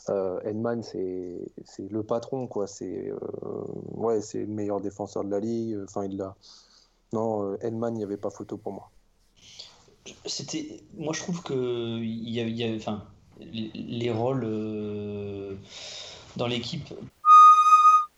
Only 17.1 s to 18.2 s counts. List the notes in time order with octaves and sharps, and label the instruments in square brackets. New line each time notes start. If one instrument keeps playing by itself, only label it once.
[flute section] D#6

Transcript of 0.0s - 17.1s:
Edman, c'est le patron, quoi. C'est ouais, c'est le meilleur défenseur de la ligue. Enfin, il l'a. Non, Edman, il n'y avait pas photo pour moi. C'était, moi, je trouve que il y avait, enfin, les, rôles dans l'équipe,